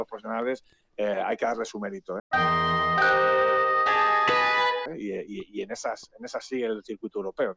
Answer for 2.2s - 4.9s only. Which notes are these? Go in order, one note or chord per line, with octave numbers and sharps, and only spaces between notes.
E2 A#4 D#5 G5 C6
G4 A#4 C5 G5 F#6
G4 G#4 G#5 A5 A6
B4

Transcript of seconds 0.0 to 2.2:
los profesionales, eh, hay que darle su mérito.